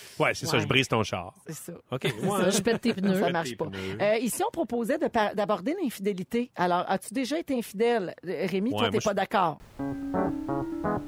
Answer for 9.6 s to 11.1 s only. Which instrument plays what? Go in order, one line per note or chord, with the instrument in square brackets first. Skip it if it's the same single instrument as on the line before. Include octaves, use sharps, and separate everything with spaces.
[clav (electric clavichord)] C#3 [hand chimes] C#4
[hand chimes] C#4
[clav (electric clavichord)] F#3 A3 D4 G4
[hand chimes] D#4
[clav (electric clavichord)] C#3 [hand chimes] E4
[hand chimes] D4
[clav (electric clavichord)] E3 G#3 B3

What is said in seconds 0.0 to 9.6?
Ouais, c'est ça, je brise ton char. C'est ça. OK. Ça, je pète tes pneus. Ça marche pas. Euh, ici, on proposait d'aborder l'infidélité. Alors, as-tu déjà été infidèle? Rémi, toi, t'es pas je- d'accord.